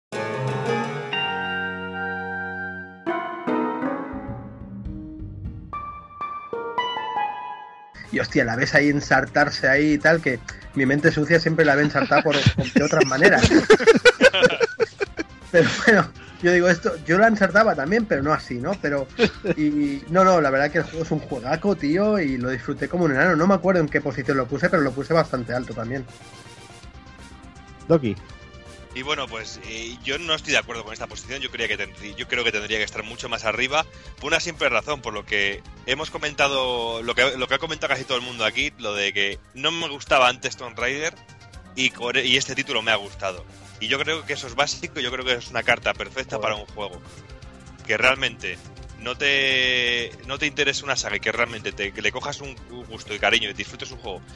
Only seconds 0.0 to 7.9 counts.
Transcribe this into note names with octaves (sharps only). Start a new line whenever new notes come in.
A2 E3 G#3
C3
G2 D3
A#3 D4 G#4
D3
F#2 A#4 G5 A#5
G5
E4 F4 F#5
B3 D#4 A4 D#5
C4 C#4
G#3
A#2
G3
D#3
G1
D#3 C4
D6
D6
A#4
B5
A5
G#5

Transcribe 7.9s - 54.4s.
Y hostia, la ves ahí ensartarse ahí y tal, que mi mente sucia siempre la ve ensartada por, por- de otras maneras. pero bueno, yo digo esto, yo la ensartaba también, pero no así, ¿no? Pero, y no, no, la verdad que el juego es un juegaco, tío, y lo disfruté como un enano. No me acuerdo en qué posición lo puse, pero lo puse bastante alto también. Doki. Y bueno, pues eh, yo no estoy de acuerdo con esta posición. Yo, creía que tendría, yo creo que tendría que estar mucho más arriba por una simple razón, por lo que hemos comentado, lo que, lo que ha comentado casi todo el mundo aquí, lo de que no me gustaba antes Tomb Raider y, y este título me ha gustado. Y yo creo que eso es básico, yo creo que es una carta perfecta para un juego. Que realmente no te, no te interese una saga y que realmente te, que le cojas un gusto y cariño y disfrutes un juego